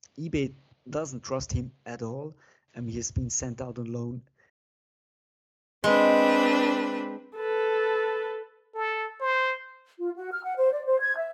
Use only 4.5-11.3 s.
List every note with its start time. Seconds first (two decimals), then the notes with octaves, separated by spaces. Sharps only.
5.84 G#3 C4 D4 B4
7.37 A4 B4
8.74 A4
9.21 C5
10.00 F4
10.16 F#4
10.32 F6
10.43 F#5
10.57 C5
10.73 D5
10.85 C5
11.00 G#6
11.17 E5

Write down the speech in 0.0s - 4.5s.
YB doesn't trust him at all. Um, he has been sent out on loan